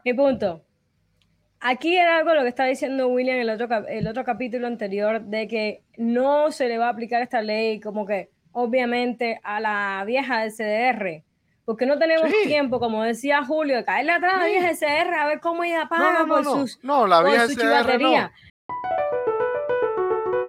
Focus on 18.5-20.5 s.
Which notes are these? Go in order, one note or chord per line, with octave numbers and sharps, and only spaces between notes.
B5
F#5
E5
D5
B4
A4
B4
D5
B4
A4
F#4
A4
F#4
B4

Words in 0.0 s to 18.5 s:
Mi punto. Aquí era algo lo que estaba diciendo William en el otro, el otro capítulo anterior, de que no se le va a aplicar esta ley como que, obviamente, a la vieja del CDR porque no tenemos tiempo, como decía Julio, de caerle atrás a la vieja SR a ver cómo ella paga no, por sus no, la vieja su chivatería.